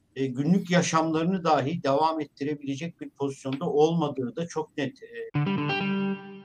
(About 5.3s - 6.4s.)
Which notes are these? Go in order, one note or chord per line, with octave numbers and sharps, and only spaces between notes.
D3
G3
D3
G4
G3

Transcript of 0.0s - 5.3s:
e, günlük yaşamlarını dahi devam ettirebilecek bir pozisyonda olmadığı da çok net e,